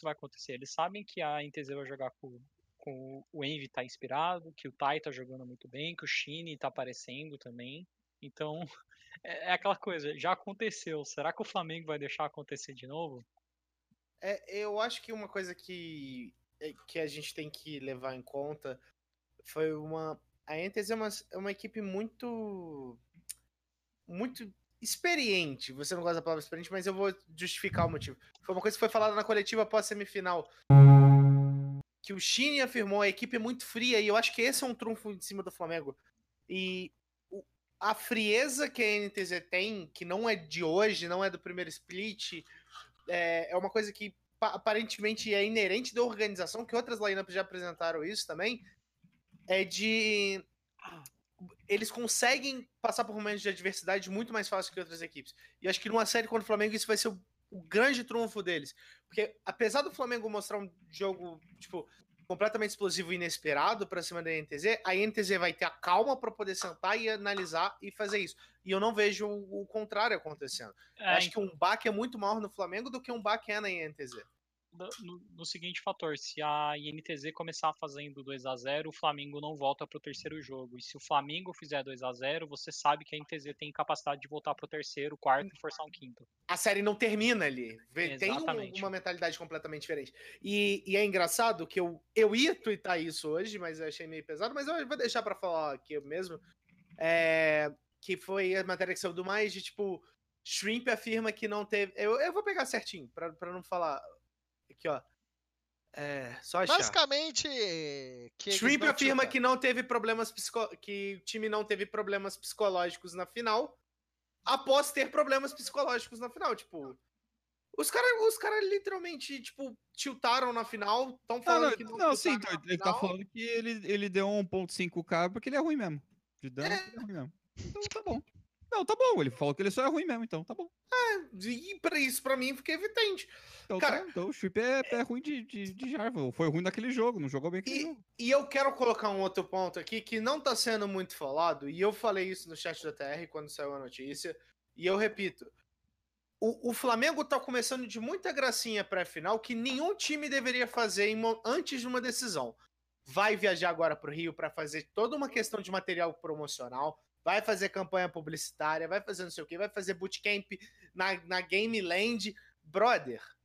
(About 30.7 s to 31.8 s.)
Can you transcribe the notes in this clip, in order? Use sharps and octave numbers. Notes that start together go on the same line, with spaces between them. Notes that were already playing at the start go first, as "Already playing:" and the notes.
Already playing: C#3